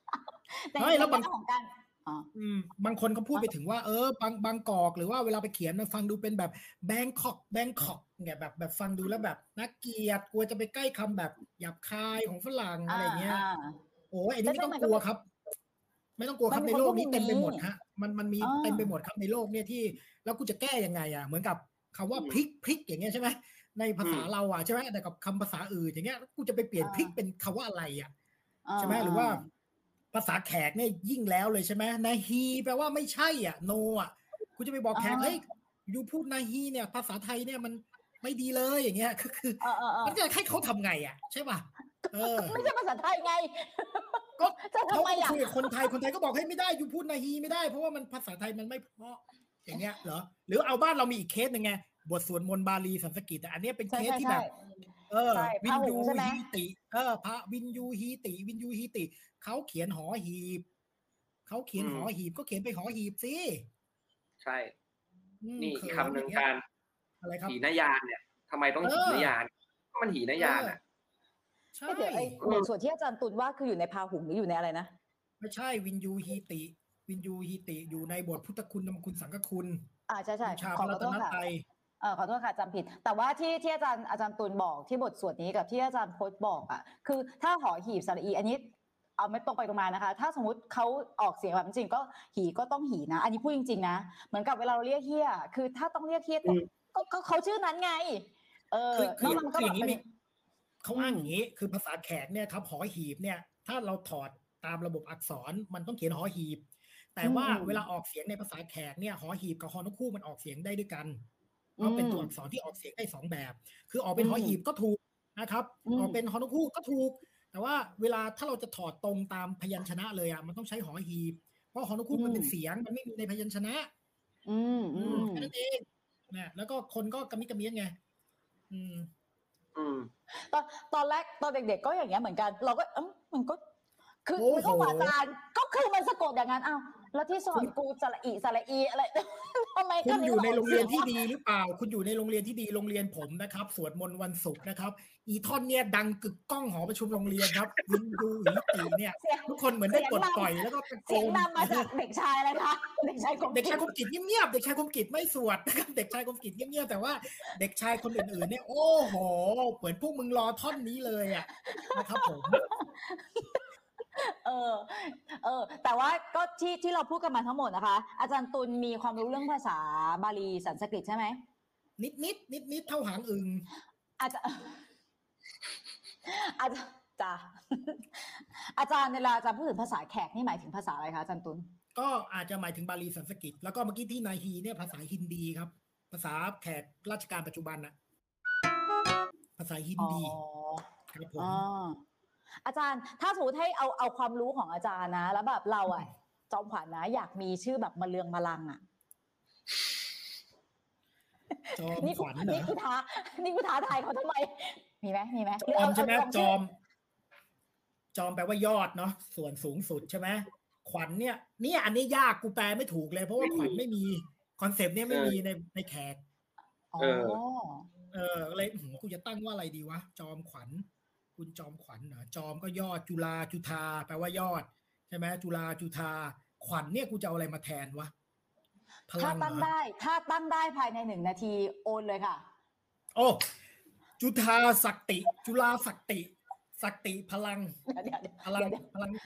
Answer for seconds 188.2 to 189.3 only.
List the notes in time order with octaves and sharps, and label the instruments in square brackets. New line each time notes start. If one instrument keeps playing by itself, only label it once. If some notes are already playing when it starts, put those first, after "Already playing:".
[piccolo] F#6
[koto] E4 F4 [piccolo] E6
[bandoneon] G#4
[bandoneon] F#4 [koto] C#5 D#5 G#5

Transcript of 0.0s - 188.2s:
ในเฮ้ยแล้วบางแง่ของการอ๋ออืมบางคนเขาพูดไปถึงว่าเออบางบางกอกหรือว่าเวลาไปเขียนมันฟังดูเป็นแบบ Bangkok Bangkok เนี่ยแบบแบบฟังดูแล้วแบบน่าเกลียดกลัวจะไปใกล้คำแบบหยาบคายของฝรั่งอะไรเงี้ยา โอ้ยอันนี้ไม่ต้องกลัวครับไม่ต้องกลัวครับมันมีในโลกนี้คนพวกนี้เต็มไปหมดฮะ มันมันมีอ่าเต็มไปหมดครับในโลกเนี่ยที่แล้วกูจะแก้ยังไงอะเหมือนกับคำว่าอืมพริกพริกอย่างเงี้ยใช่ไหมในภาษาอืมเราอะใช่ไหมแต่กับคำภาษาอื่นอย่างเงี้ยกูจะไปเปลี่ยนพริกเป็นคำว่าอะไรอะอ่าใช่ไหมหรือว่าภาษาแขกเนี่ยยิ่งแล้วเลยใช่ไหมนาฮีแปลว่าไม่ใช่อะโนอะกูจะไปบอกแขกเฮ้ยยูพูดนาฮีเนี่ย ภาษาไทยเนี่ยมันไม่ดีเลยอย่างเงี้ยคือคือเออเออเออมันจะให้เขาทำไงอะ ใช่ป่ะเออไม่ใช่ภาษาไทยไงก็จะเขาทำไมก็อะคุยกับคนไทยคนไทยก็บอกให้ยไม่ได้ยูพูดนาฮีไม่ได้ เพราะว่ามันภาษาไทยมันไม่เพราะอย่างเงี้ยเหรอหรือเอาบ้านเรามีอีกเคสหนึ่งไงบทสวดมนต์บาลีสันสกฤตแต่อันเนี้ยเป็นใช่เคสใช่ที่แบใช่บเออใช่วินพระหยูงส์ใช่ไหมฮีติเออพระวินยูฮีติ วินยูฮีติเขาเขียนหอหีบเขาเขียนหอหีบก็เขียนไปหอหีบสิใช่อืมนี่เขิอีกคำหนึ่งอย่เยการอะไรครับหีนายานเนี่ยทำไมต้องเอหีอนายานก็มันหีนายานอะใช่ไม่เดี๋ยวไอ้บทสวดที่อาจารย์ตุลว่าคืออยู่ในพาหุงหรืออยู่ในอะไรนะไม่ใช่วินยูฮีติวินยูฮีติอยู่ในบทพุทธคุณธรรมคุณสังฆคุณอ่าใช่ใช่บูชาขพอระรัโทตษนค่ะตรัยเออขอโทษค่ะจำผิด แต่ว่าที่ที่อาจารย์อาจารย์ตุลบอกที่บทสวดนี้กับที่อาจารย์พจน์บอกอะคือถ้าหอหีบสระอีอันนี้เอาไม่ตรงไปตรงมานะคะ ถ้าสมมติเขาออกเสียงแบบจริงๆก็หีก็ต้องหีนะ อันนี้พูดจริงๆนะเหมือนกับเวลาเราเรียกเฮียคือถ้าต้องเรียกเฮียก็อืมก็ก็เขาชื่อนั้นไงเออคือคือแล้วมันก็คืออแบย่าบงนี้เป็นมีเขาอ้างอย่างนี้คือภาษาแขกเนี่ยครับหอหีบเนี่ย ถ้าเราถอดตามระบบอักษรมันต้องเขียนหอหีบแต่ว่าอืมเวลาออกเสียงในภาษาแขกเนี่ยหอหีบกับฮอนกคู่มันออกเสียงได้ด้วยกันเพราะเป็นตัวอักษรที่ออกเสียงได้สองแบบคือออกเป็นหอหีบก็ถูกนะครับอืมออกเป็นฮอนกฮูกก็ถูกแต่ว่าเวลาถ้าเราจะถอดตรงตามพยัญชนะเลยอะมันต้องใช้หอหีบเพราะฮอนกฮูกมันเป็นเสียงมันไม่มีในพยัญชนะอืมอืมแค่นั้นเองนะแล้วก็คนก็กระมิดกระเมียนไงอืมอืมตอนตอนแรกตอนเด็กๆก็อย่างเงี้ยเหมือนกัน เราก็เอ้ามันก็คือโอ้โหมันก็หวานจานก็คือมันสะกดอย่างนั้นอ้าวแล้วที่สอนกูสระอีสระอีอะไรทำไมคุณอยู่ในโรงเรียนที่ดีดีหรือเปล่า คุณอยู่ในโรงเรียนที่ดีโรงเรียนผมนะครับ สวดมนต์วันศุกร์นะครับอีท่อนเนี่ยดังกึกก้องหอประชุมโรงเรียนครับวินดูหิตีเนี่ยเสียงทุกคนเหมือนได้ปลดปล่อยแล้วก็ตะโกเสียงนนำมาจากเด็กชายอะไรคะเด็กชายกบเด็กชายคมกิจเงียบๆเด็กชายคมกิจไม่สวดนะครับเด็กชายคมกิจเงียบๆแต่ว่าเด็กชายคนอื่นๆเนี่ยโอ้โหเหมือนพวกมึงรอท่อนนี้เลยอะนะครับผมเออเออ แต่ว่าก็ที่ที่เราพูดกันมาทั้งหมดนะคะ อาจารย์ตุลมีความรู้เรื่องภาษาบาลีสันสกฤตใช่ไหมนิดนิดนิดนิดๆเท่าหางอึงอาจจะอาจจะจ้ะอาจารย์เวลาอาจารย์พูดถึงภาษาแขกนี่หมายถึงภาษาอะไรคะอาจารย์ตุลก็อาจจะหมายถึงบาลีสันสกฤตแล้วก็เมื่อกี้ที่นายฮีเนี่ยภาษาฮินดีครับภาษาแขกราชการปัจจุบันน่ะ